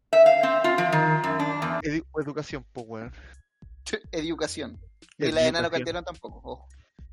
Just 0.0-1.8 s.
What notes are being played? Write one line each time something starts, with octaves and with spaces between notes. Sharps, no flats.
E5
F5
C4
F4
F3
D#3
F#2
D4
E2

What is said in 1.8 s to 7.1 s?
edu- educación, pues, weón. educación. Y la de Nano. Calderón tampoco, ojo.